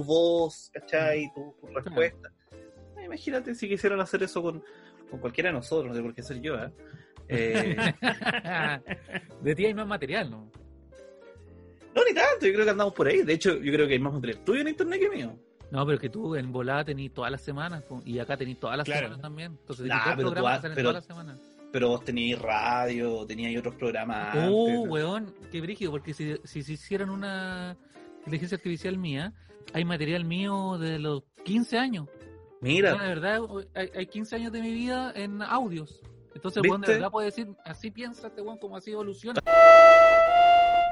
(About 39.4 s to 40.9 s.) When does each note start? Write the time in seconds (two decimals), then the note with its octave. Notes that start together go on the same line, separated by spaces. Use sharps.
39.51 E5
40.28 F5